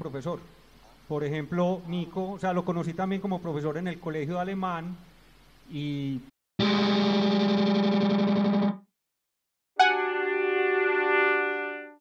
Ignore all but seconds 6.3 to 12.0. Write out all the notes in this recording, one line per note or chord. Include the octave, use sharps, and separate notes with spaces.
G3 G#3
D4 F#4 G4 F#5 G#5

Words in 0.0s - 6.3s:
profesor. Por ejemplo, Nico, o sea, lo conocí también como profesor en el colegio de alemán y